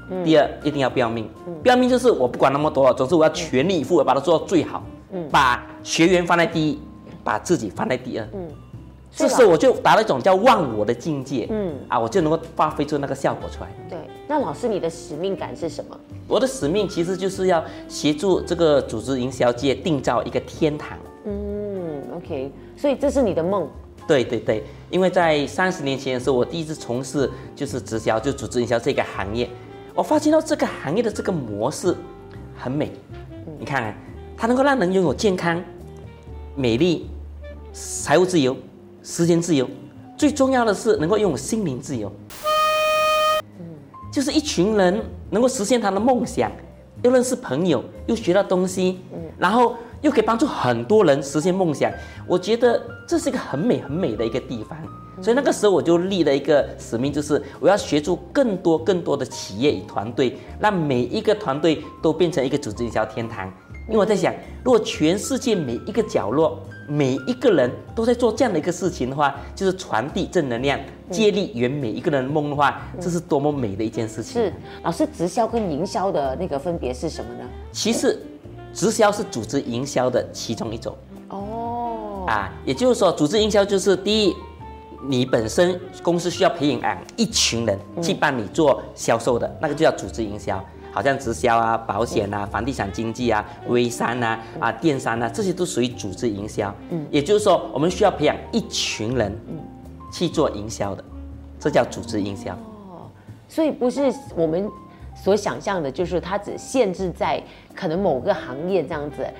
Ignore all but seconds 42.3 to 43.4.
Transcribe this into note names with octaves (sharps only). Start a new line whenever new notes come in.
D#5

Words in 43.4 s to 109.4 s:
嗯就是一群人能够实现他的梦想，又认识朋友，又学到东西，嗯然后又可以帮助很多人实现梦想。我觉得这是一个很美很美的一个地方。所以那个时候我就立了一个使命，就是我要协助更多更多的企业与团队，让每一个团队都变成一个组织营销天堂。因为我在想，如果全世界每一个角落，每一个人都在做这样的一个事情的话，就是传递正能量，接力圆每一个人的梦的话，这是多么美的一件事情。是老师，直销跟营销的那个分别是什么呢？其实，直销是组织营销的其中一种。哦。啊，也就是说，组织营销就是第一，你本身公司需要培养一群人去帮你做销售的，那个就叫组织营销。好像直销啊、保险啊、房地产经纪啊、微商啊、啊电商啊，这些都属于组织营销。嗯，也就是说，我们需要培养一群人，去做营销的，这叫组织营销。哦，所以不是我们。所想象的就是它只限制在可能某个行业这样子，